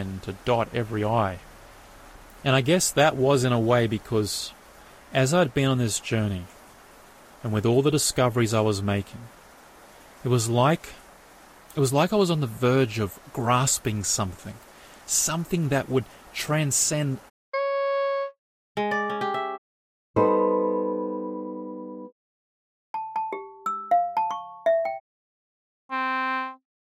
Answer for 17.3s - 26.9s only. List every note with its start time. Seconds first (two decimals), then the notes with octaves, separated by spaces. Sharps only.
17.54 C#5
18.77 G#3
18.91 D5
19.10 C#4
19.21 G4
19.34 E5
20.16 G3 B3 D#4 A4 C5
22.94 A5
23.16 A5
23.33 G4
23.66 E6
23.91 F5
24.17 A5
24.31 C#6
24.66 E5
24.85 G5
25.91 C4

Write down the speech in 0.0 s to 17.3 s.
and to dot every I. And I guess that was in a way because as I'd been on this journey, and with all the discoveries I was making, it was like it was like I was on the verge of grasping something, something that would transcend